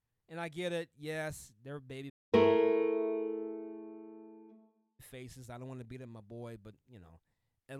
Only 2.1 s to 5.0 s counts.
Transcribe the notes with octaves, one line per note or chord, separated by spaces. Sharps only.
A3 E4 G#4 A#4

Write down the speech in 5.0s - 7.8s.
faces. I don't want to beat up my boy, but you know, at